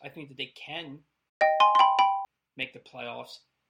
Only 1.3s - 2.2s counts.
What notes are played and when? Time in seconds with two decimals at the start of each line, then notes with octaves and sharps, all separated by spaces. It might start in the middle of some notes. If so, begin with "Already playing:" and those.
1.41 D#5 G5
1.60 G#5 C6
1.75 C6
1.79 G5 B5
1.99 G5 B5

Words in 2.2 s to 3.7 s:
make the playoffs.